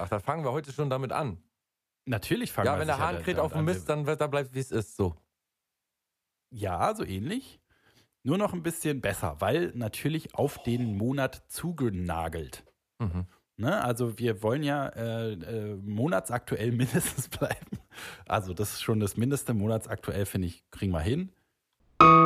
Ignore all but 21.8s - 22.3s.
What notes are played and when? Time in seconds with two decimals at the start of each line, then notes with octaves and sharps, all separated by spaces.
22.01 E3 C#6 D#6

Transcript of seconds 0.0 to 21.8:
Ach, da fangen wir heute schon damit an. Natürlich fangen Ja, wir wenn der Hahn kräht auf dem an. Mist, dann wird da bleibt, wie es ist. So. Ja, so ähnlich. Nur noch ein bisschen besser, weil natürlich auf den Monat zugenagelt. Mhm. Ne? Also wir wollen ja äh, äh, monatsaktuell mindestens bleiben. Also das ist schon das Mindeste. Monatsaktuell, finde ich, kriegen wir hin.